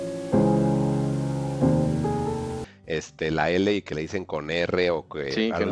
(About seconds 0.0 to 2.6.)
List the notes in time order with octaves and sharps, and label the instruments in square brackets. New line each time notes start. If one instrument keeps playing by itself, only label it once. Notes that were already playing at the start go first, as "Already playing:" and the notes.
Already playing: [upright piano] A1 F3 C#5
C#2 C#3 E3 G#3 C#4 C5
F1 D#2 D#3 C5
G#4
A4